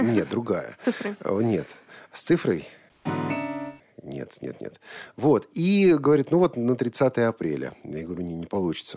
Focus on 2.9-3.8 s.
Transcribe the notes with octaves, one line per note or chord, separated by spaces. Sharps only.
G#2 D3 E3 F#3 B3
C#3 D4 E5 A#5 C#7 E7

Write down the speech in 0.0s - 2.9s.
Нет, другая. С цифрой? Э, нет. С цифрой?